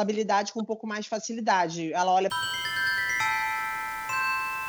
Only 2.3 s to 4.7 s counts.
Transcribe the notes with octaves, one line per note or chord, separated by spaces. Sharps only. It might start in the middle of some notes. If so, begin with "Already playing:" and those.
B5 E6 G6 G7
F#7
C7
A6
G6
A6
B6
C7
A5 E6 G6 D7
C6 G6 E7